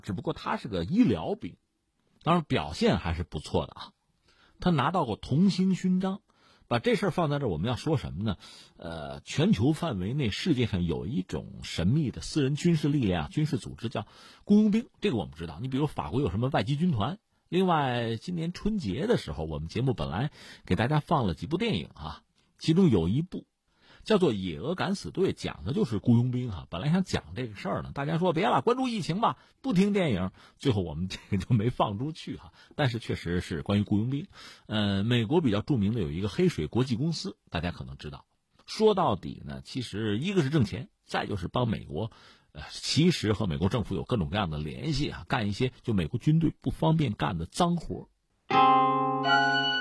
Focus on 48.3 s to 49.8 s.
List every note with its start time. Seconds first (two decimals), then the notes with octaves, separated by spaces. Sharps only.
48.51 C#3 C4 G4 G#4
49.25 F5 G#5 F6 F#6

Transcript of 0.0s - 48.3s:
只不过他是个医疗兵，当然表现还是不错的啊。他拿到过铜星勋章。把这事儿放在这儿，我们要说什么呢？呃，全球范围内，世界上有一种神秘的私人军事力量、军事组织，叫雇佣兵。这个我们知道。你比如法国有什么外籍军团？另外，今年春节的时候，我们节目本来给大家放了几部电影啊，其中有一部。叫做《野鹅敢死队》，讲的就是雇佣兵哈。本来想讲这个事儿呢，大家说别了，关注疫情吧，不听电影。最后我们这个就没放出去哈。但是确实是关于雇佣兵。呃，美国比较著名的有一个黑水国际公司，大家可能知道。说到底呢，其实一个是挣钱，再就是帮美国，呃，其实和美国政府有各种各样的联系啊，干一些就美国军队不方便干的脏活。